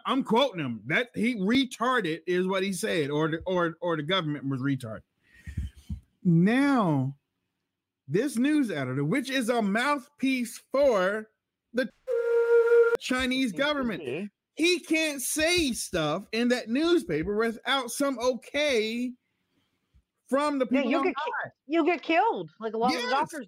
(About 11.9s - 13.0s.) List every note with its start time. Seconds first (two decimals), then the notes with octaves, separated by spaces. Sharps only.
12.08 C5
12.12 A#4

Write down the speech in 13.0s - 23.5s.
Chinese mm-hmm. government, CCP. he can't say stuff in that newspaper without some okay from the Yeah, you on get ki- you get killed like a lot of Yes. the doctors